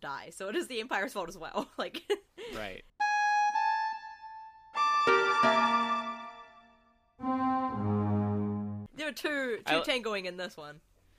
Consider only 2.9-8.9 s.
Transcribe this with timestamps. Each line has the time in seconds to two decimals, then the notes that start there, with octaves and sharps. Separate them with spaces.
3.00 G#5
3.54 A5
4.74 A5 D6
5.07 G4 A#4
5.43 A#3 E5
7.22 C4
7.74 G#2